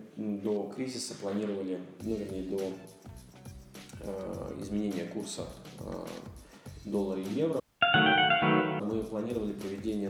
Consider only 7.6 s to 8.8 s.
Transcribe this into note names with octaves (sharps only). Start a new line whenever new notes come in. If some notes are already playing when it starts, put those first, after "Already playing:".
F5
D#3 F#3 A3 F#5
G5
F#5
F5
D#3 F#3 A3 B4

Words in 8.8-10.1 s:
мы планировали проведение